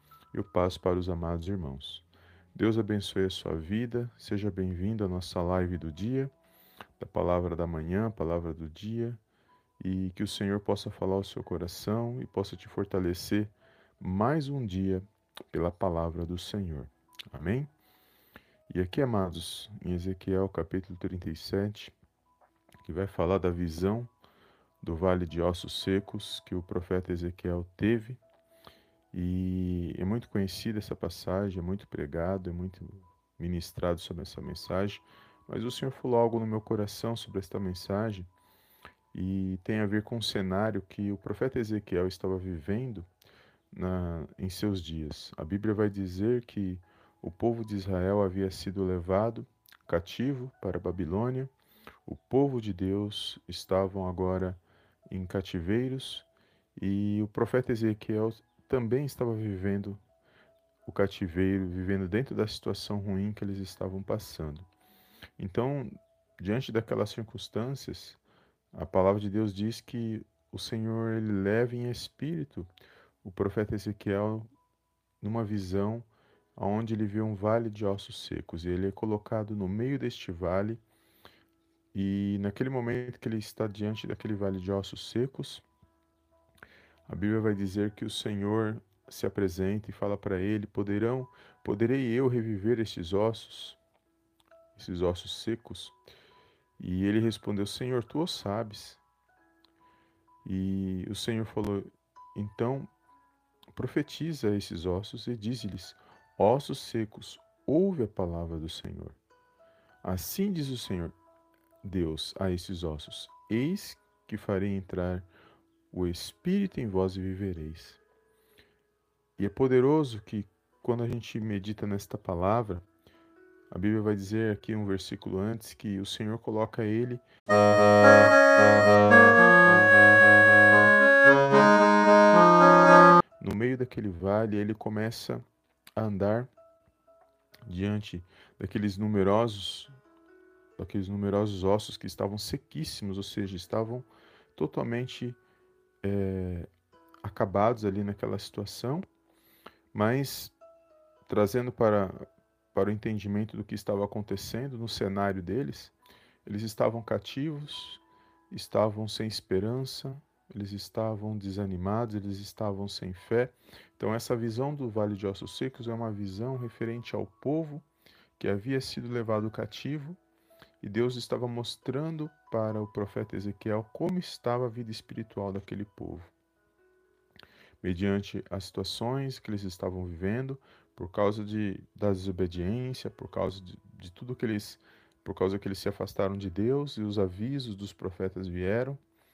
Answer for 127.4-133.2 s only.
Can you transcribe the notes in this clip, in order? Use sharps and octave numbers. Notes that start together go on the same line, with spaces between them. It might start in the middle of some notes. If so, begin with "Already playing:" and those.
G#2 D#5
G#2
C#4
C#4
G#2
G#2
A#3 C#5
F3
G#2
G#2
G#2
G#2
G#3
C#4
C#3
G#3 D#4
G#3
G#3
F3
C#4
F3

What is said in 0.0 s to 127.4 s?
eu passo para os amados irmãos. Deus abençoe a sua vida, seja bem-vindo à nossa live do dia da palavra da manhã, palavra do dia, e que o Senhor possa falar ao seu coração e possa te fortalecer mais um dia pela palavra do Senhor. Amém? E aqui, amados, em Ezequiel capítulo 37, que vai falar da visão do vale de ossos secos que o profeta Ezequiel teve. E é muito conhecida essa passagem, é muito pregado, é muito ministrado sobre essa mensagem. Mas o Senhor falou algo no meu coração sobre esta mensagem e tem a ver com o cenário que o profeta Ezequiel estava vivendo na, em seus dias. A Bíblia vai dizer que o povo de Israel havia sido levado cativo para a Babilônia, o povo de Deus estavam agora em cativeiros e o profeta Ezequiel também estava vivendo o cativeiro, vivendo dentro da situação ruim que eles estavam passando. Então, diante daquelas circunstâncias, a palavra de Deus diz que o Senhor ele leva em espírito o profeta Ezequiel numa visão onde ele vê um vale de ossos secos e ele é colocado no meio deste vale e naquele momento que ele está diante daquele vale de ossos secos, a Bíblia vai dizer que o Senhor se apresenta e fala para ele: "Poderão, poderei eu reviver estes ossos?" esses ossos secos? E ele respondeu: Senhor, tu o sabes. E o Senhor falou: Então profetiza a esses ossos e diz-lhes: Ossos secos, ouve a palavra do Senhor. Assim diz o Senhor Deus a esses ossos: Eis que farei entrar o Espírito em vós e vivereis. E é poderoso que, quando a gente medita nesta palavra, a Bíblia vai dizer aqui um versículo antes que o Senhor coloca ele